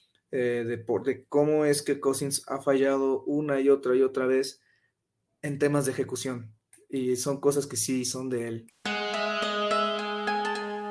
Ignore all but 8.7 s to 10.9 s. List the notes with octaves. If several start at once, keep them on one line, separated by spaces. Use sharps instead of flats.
G#3 F#5
E5
D#5
E5
G#5
G#5
A5
G#5